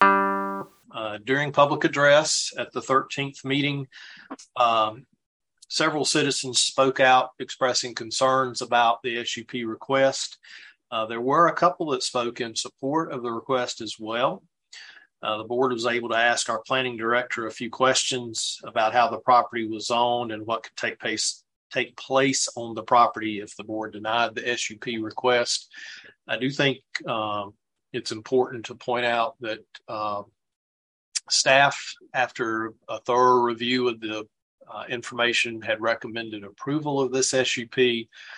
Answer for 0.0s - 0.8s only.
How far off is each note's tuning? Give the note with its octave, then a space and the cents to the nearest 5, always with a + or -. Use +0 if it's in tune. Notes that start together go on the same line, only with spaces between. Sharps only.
G3 +0 D4 +0